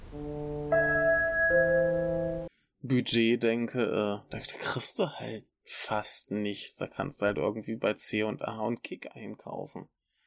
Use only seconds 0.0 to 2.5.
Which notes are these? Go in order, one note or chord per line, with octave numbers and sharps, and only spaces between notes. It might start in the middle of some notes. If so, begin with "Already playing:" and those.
D3
E5 G#6
E3 C5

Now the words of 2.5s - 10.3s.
Budget denke, äh, da, kriegst du halt fast nichts. Da kannst du halt irgendwie bei C und A und Kick einkaufen.